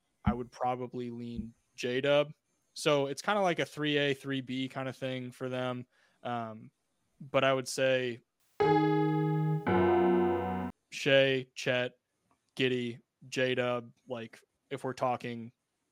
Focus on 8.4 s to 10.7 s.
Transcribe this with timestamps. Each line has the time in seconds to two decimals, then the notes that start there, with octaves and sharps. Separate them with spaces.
8.60 D#3 G#4
9.67 F#2 B3 F4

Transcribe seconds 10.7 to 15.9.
Shai, Chet, Giddey, J Dub, like if we're talking